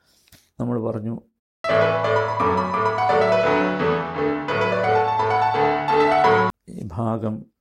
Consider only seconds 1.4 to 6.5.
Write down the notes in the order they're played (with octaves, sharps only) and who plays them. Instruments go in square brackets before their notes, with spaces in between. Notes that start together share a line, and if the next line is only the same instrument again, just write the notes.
[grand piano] E5
A2 E3 A3 D5
B4
A2 A3 D5
B5
B5
F#2 F#3 A3 D6
B5
A2 A3 D6
B5
F#5
A2 F#3 A3 D5
E5
B4
D2 D3 F#3
E2 E3 A3
D2 D3 A3
A2 F#3 A3 B4
B4
D5
A2 F#5
A3
A5
A5
A2 A3 B5
F#5
A5
D2 D3 A3 F#5
D2 D3 A3 A5
E5
F#5
A2 F#3 A3 B5